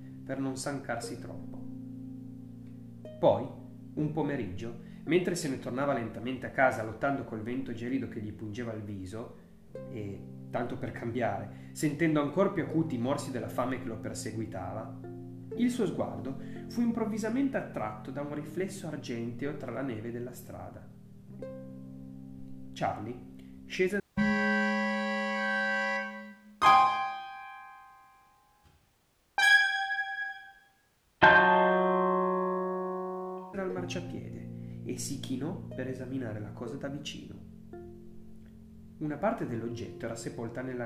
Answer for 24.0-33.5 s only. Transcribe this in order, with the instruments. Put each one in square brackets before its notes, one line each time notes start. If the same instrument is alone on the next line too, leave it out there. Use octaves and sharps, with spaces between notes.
[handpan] G#3 [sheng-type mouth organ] C#5 G5 B5
[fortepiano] G5 G#5 C6 D#6
[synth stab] G5 G#6
[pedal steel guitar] F#3 F4 D#5 A5 G6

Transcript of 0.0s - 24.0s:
per non stancarsi troppo. Poi, un pomeriggio, mentre se ne tornava lentamente a casa lottando col vento gelido che gli pungeva il viso, e, tanto per cambiare, sentendo ancor più acuti i morsi della fame che lo perseguitava, il suo sguardo fu improvvisamente attratto da un riflesso argenteo tra la neve della strada. Charlie scese